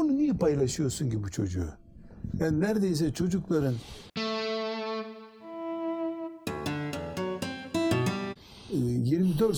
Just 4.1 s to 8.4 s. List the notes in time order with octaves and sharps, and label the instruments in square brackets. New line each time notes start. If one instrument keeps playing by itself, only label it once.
[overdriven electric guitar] A3
[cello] E4
[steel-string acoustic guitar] D2
D3
E2
F#3
C4
E4
B2
G3